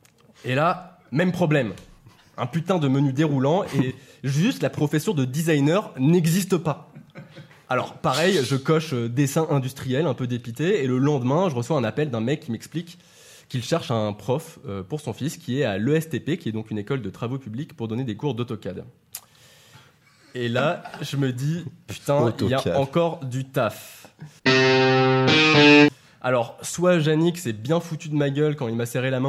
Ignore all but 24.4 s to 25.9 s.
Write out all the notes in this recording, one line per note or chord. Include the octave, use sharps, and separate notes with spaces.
C3
D#3
D3